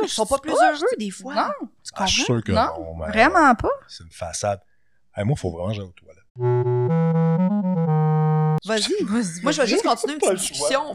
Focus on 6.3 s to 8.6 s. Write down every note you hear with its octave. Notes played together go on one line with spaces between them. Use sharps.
B2
B2
E3
E3
F#3
G#3
F#3
E3
D#3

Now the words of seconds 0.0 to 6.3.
Ils sont Je pas suis plus heureux des fois. Non, Tu Ah, je suis comprends? sûr que Non, non, mais- vraiment pas. C'est une façade. Hey, moi, il faut vraiment que j'aille aux toilettes.